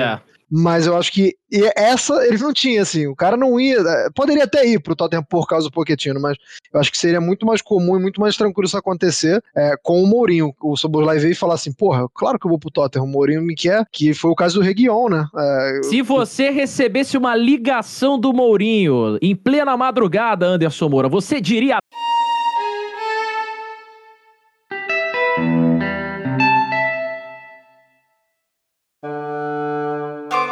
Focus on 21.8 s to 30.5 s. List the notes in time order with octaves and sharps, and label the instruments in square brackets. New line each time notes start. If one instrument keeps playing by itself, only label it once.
[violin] A#5
G#4
A4
[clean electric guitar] G4
E5
B4
E2
G3
C3
A5
E5
[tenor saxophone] D3
[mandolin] B3 C5 D6